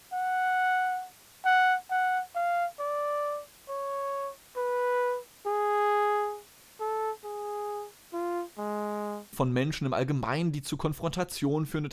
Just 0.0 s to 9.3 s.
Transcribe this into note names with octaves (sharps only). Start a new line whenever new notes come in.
F#5
F#5
F#5
F5
D5
C#5
B4
G#4
A4
G#4
F4
G#3